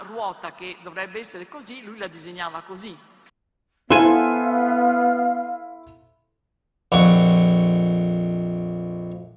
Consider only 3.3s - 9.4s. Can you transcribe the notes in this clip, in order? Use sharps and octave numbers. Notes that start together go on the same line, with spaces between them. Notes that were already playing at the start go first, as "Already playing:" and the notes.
B3 E4 A4 C5 F5 G#5 C6
A#1 F2 F#5 C#6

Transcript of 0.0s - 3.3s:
ruota che dovrebbe essere così, lui la disegnava così.